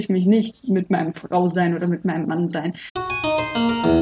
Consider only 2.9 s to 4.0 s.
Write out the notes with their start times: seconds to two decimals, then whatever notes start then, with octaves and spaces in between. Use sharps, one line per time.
2.96 F#4
3.10 G#5
3.24 D#4
3.38 C5
3.55 A#3
3.69 A#4
3.84 E2